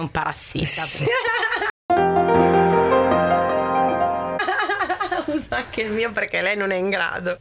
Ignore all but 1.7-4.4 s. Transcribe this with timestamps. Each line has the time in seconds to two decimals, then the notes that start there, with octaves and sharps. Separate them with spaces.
1.90 F4
1.97 F1 G4
2.16 F4
2.28 A#4
2.34 F2 G4
2.39 F3
2.53 G4
2.72 F1 A#4
2.91 C5
3.11 F2 F3 D#5
3.30 F5
3.49 F1 D#5
3.75 G5
3.88 F2 F3 G5
4.00 F5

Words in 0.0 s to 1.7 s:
un parassita.